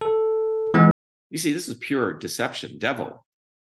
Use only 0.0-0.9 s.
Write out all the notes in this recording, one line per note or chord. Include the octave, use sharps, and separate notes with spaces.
A4
E3 G#3 B3